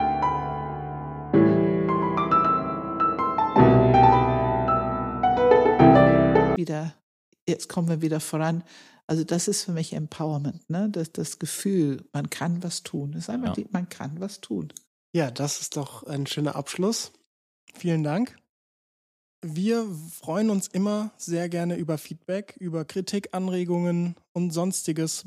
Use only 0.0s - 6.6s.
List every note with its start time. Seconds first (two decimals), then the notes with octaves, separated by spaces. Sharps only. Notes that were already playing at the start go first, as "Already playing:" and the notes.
Already playing: D2 G5
0.22 B5
1.33 A2 E3 G3
1.89 C6
2.02 B5
2.17 D6
2.31 E6
2.45 E6
3.00 E6
3.19 C6
3.38 A5
3.56 C2 B2 G3 A5
3.94 G5
4.03 A5
4.12 B5
4.68 E6
5.23 F#5
5.37 B4
5.51 A4
5.65 A4
5.79 C2 C3 E3 G5
5.95 D5
6.06 E5
6.35 A4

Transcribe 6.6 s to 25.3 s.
wieder, jetzt kommen wir wieder voran. Also das ist für mich Empowerment, ne? Das, das Gefühl, man kann was tun. Das ist einfach, Ja. die, man kann was tun. Ja, das ist doch ein schöner Abschluss. Vielen Dank. Wir freuen uns immer sehr gerne über Feedback, über Kritik, Anregungen und sonstiges,